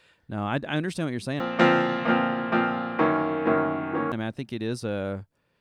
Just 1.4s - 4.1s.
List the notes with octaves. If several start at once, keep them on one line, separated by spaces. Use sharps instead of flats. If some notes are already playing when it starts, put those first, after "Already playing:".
Already playing: A#2 F3 C4
A#2 F3 C4
A#2 F3 C4
A#2 F3 C4
F#2 D#3 A#3 C#4
F#2 D#3 A#3 C#4
D#3 A#3 C#4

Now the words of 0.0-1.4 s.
No, I, I understand what you're saying.